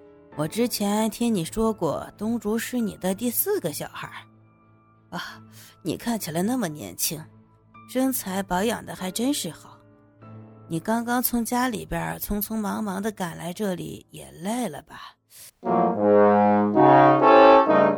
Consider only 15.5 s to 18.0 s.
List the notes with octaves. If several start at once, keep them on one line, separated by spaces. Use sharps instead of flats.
F2 A2 F3 F#3 A#3
G#2
C#3 D#4 F#4
C#4 E4 G4 A4 C5 C#5
G2 C#3 A3 D#4